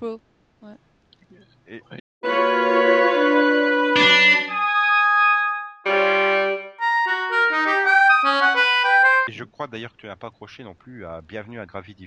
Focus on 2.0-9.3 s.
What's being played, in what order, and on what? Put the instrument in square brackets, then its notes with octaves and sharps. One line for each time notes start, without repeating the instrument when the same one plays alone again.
[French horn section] A#3 F#4 [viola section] F4 C#5 [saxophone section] B4
[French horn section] D4
[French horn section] F#3 [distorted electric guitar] D4
[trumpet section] G#5 D#6
[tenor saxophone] G3 [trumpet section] C#4 F4
[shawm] A#5
F#4
A#4
D#4
G4
G5
D#6
C#4
F#5
B4
G5
C5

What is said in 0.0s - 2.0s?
Pro. Et, Ouais.